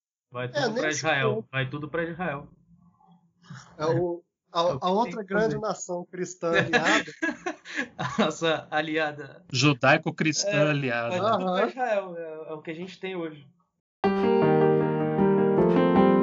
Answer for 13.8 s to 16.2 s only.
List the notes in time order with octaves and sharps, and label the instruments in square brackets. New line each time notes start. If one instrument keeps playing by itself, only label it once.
[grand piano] G3 [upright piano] G4
[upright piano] A#3
D#3
G4
A#3
D#4
[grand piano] G3 [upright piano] D#4
[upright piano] A#3
[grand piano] F3 [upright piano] A3
[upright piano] C4
[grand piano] G3 [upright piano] C4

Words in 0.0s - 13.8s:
Vai tudo é, para Israel. Ponto. Vai tudo para Israel. É o, a, é a outra grande nação cristã aliada a nossa aliada. Judaico-cristã É, aliada. Com Israel, é, é o que a gente tem hoje.